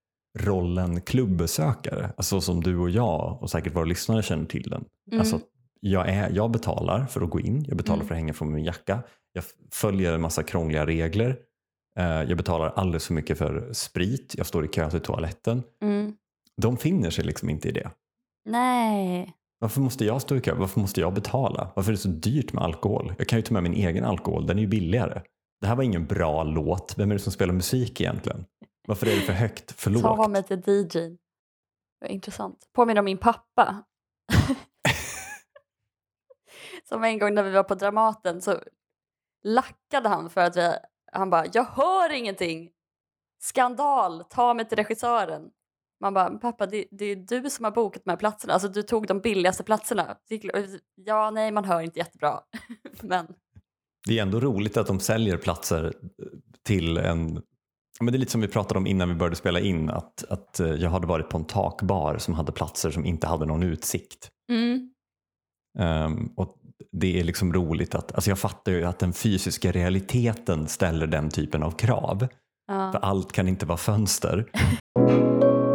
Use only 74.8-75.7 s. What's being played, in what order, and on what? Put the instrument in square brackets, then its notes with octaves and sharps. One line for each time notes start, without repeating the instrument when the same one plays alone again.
[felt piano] B2 G#3 C#4 E4 [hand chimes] B4
[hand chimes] C#5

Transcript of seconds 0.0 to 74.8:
rollen klubbesökare, alltså som du och jag och säkert våra lyssnare känner till den. Mm. Alltså, jag, är, jag betalar för att gå in, jag betalar Mm. för att hänga från min jacka, jag följer en massa krångliga regler, eh, jag betalar alldeles för mycket för sprit, jag står i kö till toaletten. Mm. De finner sig liksom inte i det. Nej. Varför måste jag stå i kö? Varför måste jag betala? Varför är det så dyrt med alkohol? Jag kan ju ta med min egen alkohol, den är ju billigare. Det här var ingen bra låt. Vem är det som spelar musik egentligen? Varför är det för högt, för lågt? Ta mig till DJ. Vad intressant. Påminner om min pappa. Som en gång när vi var på Dramaten så lackade han för att vi, han bara, jag hör ingenting. Skandal, ta mig till regissören. Man bara, pappa det, det är du som har bokat de här platserna, alltså du tog de billigaste platserna. Ja, nej, man hör inte jättebra. Men Det är ändå roligt att de säljer platser till en... Men det är lite som vi pratade om innan vi började spela in, att, att eh, jag hade varit på en takbar som hade platser som inte hade någon utsikt. mm, Ehm, och det är liksom roligt att, alltså jag fattar ju att den fysiska realiteten ställer den typen av krav. För ja. allt kan inte vara fönster.